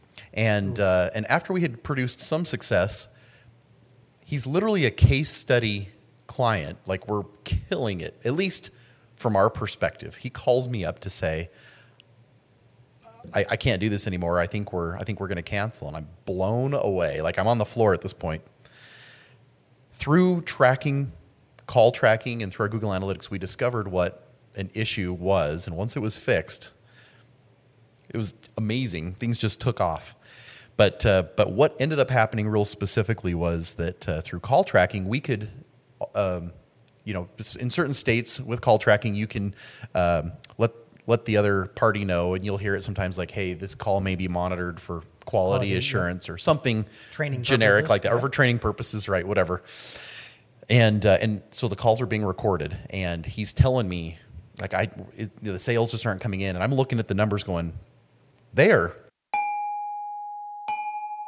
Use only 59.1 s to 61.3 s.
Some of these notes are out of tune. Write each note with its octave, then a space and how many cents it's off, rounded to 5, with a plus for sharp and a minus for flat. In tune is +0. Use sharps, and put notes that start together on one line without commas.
G#5 -5
G#5 +20